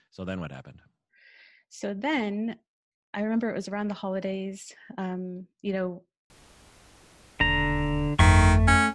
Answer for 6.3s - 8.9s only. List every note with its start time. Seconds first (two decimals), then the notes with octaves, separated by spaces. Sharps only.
7.40 E1 D#2 D3 A#5
8.19 G1 F2 D#3 F3 A3 E5 C#6
8.68 C#4